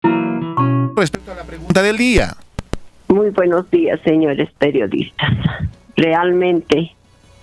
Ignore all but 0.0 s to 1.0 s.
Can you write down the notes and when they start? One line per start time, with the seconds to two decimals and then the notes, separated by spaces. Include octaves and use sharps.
0.04 E3 F#3 A#3 E4
0.41 E3
0.57 B2 C#4 C#6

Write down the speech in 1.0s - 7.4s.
respecto a la pregunta del día? Muy buenos días, señores periodistas. Realmente